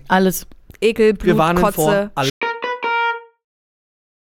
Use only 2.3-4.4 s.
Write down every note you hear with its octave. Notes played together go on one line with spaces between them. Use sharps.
A#4
B4
A#4